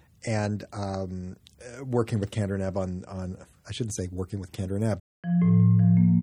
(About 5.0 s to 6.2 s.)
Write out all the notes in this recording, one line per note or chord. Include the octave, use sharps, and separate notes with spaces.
F3
A2
A2
F3
A#3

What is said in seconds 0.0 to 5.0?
and um, working with Kander and Ebb on, on, I shouldn't say working with Kander and Ebb,